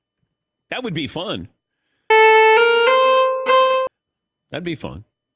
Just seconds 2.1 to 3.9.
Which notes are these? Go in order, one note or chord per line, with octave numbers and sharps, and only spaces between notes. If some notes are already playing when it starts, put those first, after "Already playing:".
Already playing: A4
A#4
C5
C5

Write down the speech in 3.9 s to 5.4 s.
That'd be fun.